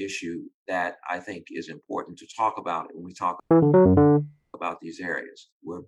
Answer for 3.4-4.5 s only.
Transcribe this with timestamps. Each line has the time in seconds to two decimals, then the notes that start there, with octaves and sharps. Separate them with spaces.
3.51 E3
3.62 D3
3.74 F#3
3.85 F#2
3.97 D3